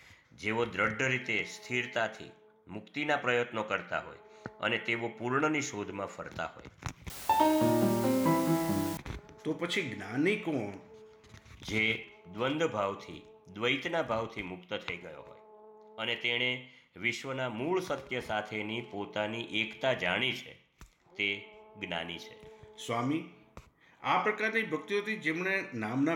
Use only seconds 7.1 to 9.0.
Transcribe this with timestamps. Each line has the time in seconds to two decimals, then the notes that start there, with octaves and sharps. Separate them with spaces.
7.29 A5
7.40 D#4 A#5
7.61 A#2
7.82 G3
8.04 C4
8.25 E3 B5
8.47 E3
8.69 G2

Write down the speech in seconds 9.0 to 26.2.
તો પછી જ્ઞાની કોણ? જે દ્વંદ્વ ભાવથી દ્વૈતના ભાવથી મુક્ત થઈ ગયો હોય. અને તેણે વિશ્વના મૂળ સત્ય સાથેની પોતાની એકતા જાણી છે. તે જ્ઞાની છે. સ્વામી આ પ્રકારની ભક્તિઓથી જેમણે નામના